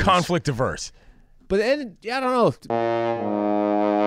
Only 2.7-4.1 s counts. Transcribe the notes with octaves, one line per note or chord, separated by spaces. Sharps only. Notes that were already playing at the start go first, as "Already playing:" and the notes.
Already playing: A#2
G#2